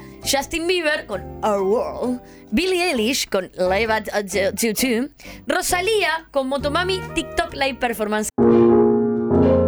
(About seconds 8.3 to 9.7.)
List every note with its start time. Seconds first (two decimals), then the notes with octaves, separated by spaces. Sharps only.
8.38 A#2 A#3 G#4
8.54 F4
8.69 G#4
9.30 F2 F3 A#3 G#4
9.46 C5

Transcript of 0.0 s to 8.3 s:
Justin Bieber con Our World. Billie Eilish con Live at at 22. Rosalía con Motomami TikTok Live Performance.